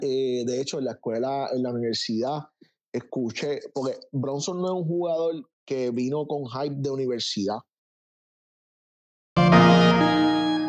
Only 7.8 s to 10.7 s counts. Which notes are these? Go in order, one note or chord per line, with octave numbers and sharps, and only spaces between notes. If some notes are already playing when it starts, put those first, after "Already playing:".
D2 F3 C5 D5 F5
A#2 A#3 G#4 A#4 D#5 D#6
D#4 G#5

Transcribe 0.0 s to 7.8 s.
Eh, de hecho, en la escuela, en la universidad, escuché, porque Bronson no es un jugador que vino con hype de universidad.